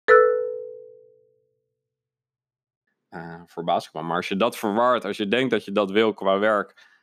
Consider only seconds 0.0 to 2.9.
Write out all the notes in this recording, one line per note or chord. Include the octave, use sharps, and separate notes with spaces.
A4 B4 E6 F#6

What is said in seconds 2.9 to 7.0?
uh, voor basketbal. Maar als je dat verwaart, als je denkt dat je dat wil qua werk